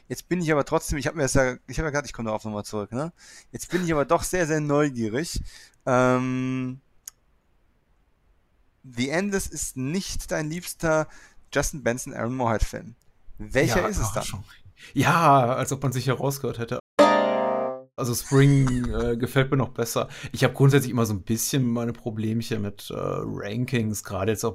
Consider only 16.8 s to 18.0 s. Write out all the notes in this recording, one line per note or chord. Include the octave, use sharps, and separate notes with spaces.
C3 G#3 A#3 D4 A#4 D5 D#5